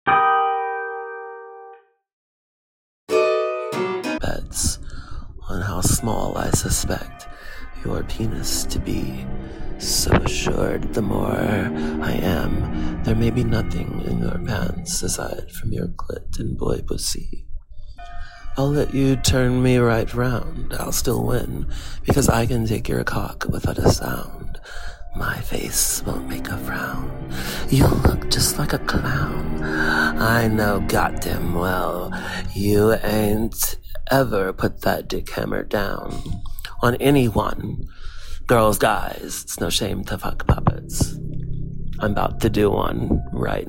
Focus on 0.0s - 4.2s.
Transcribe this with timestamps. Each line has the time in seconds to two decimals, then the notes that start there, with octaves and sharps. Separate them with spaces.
0.07 G4 A#4 G5 B5 D#6
3.09 F#4 A4 B4 D5 D#5
3.72 A2 F#3 G3 A#3
4.04 C#4 D#4 F4 B4